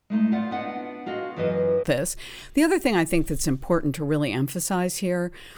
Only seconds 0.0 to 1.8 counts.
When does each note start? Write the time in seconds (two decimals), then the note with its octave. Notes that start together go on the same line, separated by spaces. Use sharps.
0.10 G#3 A3 D#4
0.32 F4 D5 E5 F#5
0.51 B3 D4 D#5 F#5
1.06 F4 F#4 G#4 D#5
1.36 F#2 E3 G#4 B4 D#5